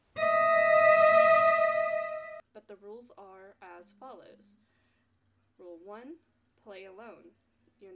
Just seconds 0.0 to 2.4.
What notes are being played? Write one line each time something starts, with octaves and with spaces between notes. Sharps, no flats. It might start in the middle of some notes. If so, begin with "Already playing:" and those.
D#5 E5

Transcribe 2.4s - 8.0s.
But the rules are as follows Rule 1 Play alone. You're